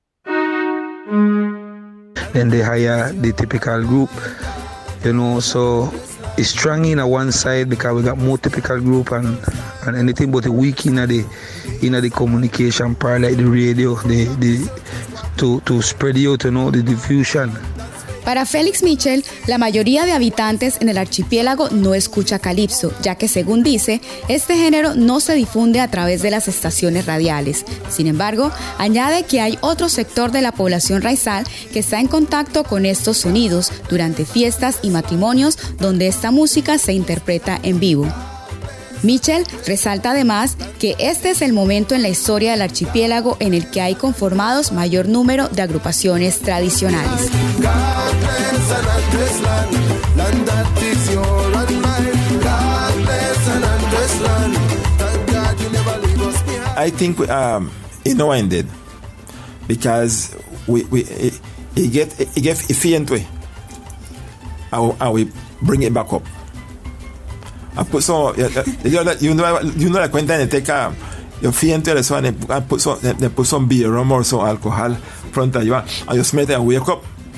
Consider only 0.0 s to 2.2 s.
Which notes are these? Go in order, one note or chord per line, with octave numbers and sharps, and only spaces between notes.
D#4 F#4
G#3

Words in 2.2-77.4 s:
then they hire the typical group you know so it's strong in a one side because we got more typical group and and anything but the weak in the in the communication part like the radio the the to to spread out you know the diffusion Para Félix Mitchell, la mayoría de habitantes en el archipiélago no escucha calipso, ya que según dice, este género no se difunde a través de las estaciones radiales. Sin embargo, añade que hay otro sector de la población raizal que está en contacto con estos sonidos durante fiestas y matrimonios donde esta música se interpreta en vivo. Mitchell resalta además que este es el momento en la historia del archipiélago en el que hay conformados mayor número de agrupaciones tradicionales. I think um, it no ended because we we get it get efficient way. Bring it back up. I put some you know you know you know la cuenta en teca yo fui into eso I put some they put some beer some alcohol of you and you smell and wake up